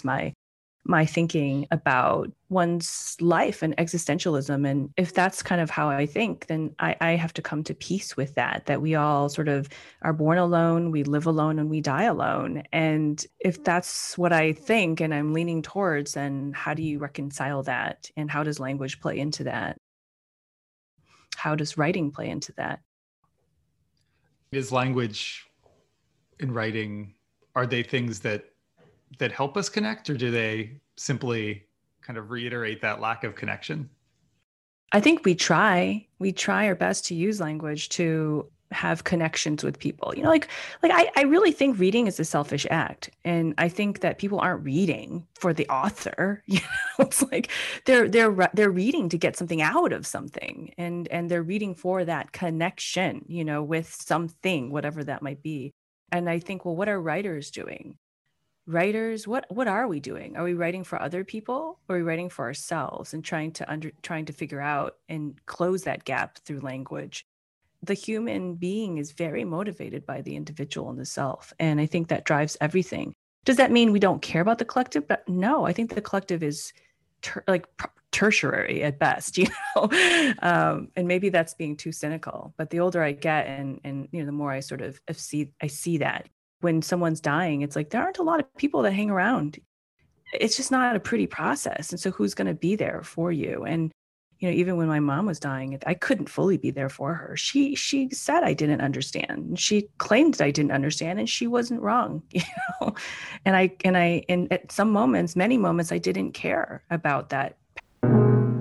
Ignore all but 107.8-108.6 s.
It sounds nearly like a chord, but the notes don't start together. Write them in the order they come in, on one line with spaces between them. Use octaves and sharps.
B2 D#3 A3 G#3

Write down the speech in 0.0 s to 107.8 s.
my my thinking about one's life and existentialism. And if that's kind of how I think, then I, I, have to come to peace with that, that we all sort of are born alone, we live alone, and we die alone. And if that's what I think and I'm leaning towards, then how do you reconcile that? And how does language play into that? How does writing play into that? Is language in writing, are they things that that help us connect, or do they simply kind of reiterate that lack of connection? I think we try. We try our best to use language to have connections with people. You know, like like I, I really think reading is a selfish act. And I think that people aren't reading for the author. You know, it's like they're they're they're reading to get something out of something. And and they're reading for that connection, you know, with something, whatever that might be. And I think, well, what are writers doing? Writers what what are we doing? Are we writing for other people or are we writing for ourselves and trying to under trying to figure out and close that gap through language? The human being is very motivated by the individual and the self and i think that drives everything. Does that mean we don't care about the collective? But no i think the collective is ter- like tertiary at best you know? Um, and maybe that's being too cynical but the older i get and and you know the more i sort of see i see that when someone's dying, it's like there aren't a lot of people that hang around. It's just not a pretty process. And so who's going to be there for you? And you know, even when my mom was dying, I couldn't fully be there for her. She she said I didn't understand. She claimed that I didn't understand, and she wasn't wrong. You know, and I and I and at some moments, many moments, I didn't care about that